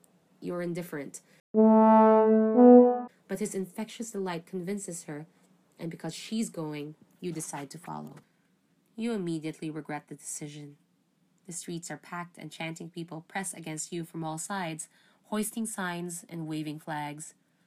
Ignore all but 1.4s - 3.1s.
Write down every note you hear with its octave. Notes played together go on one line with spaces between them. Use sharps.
A3
B3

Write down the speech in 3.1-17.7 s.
but his infectious delight convinces her, and because she's going, you decide to follow. You immediately regret the decision. The streets are packed, and chanting people press against you from all sides, hoisting signs and waving flags.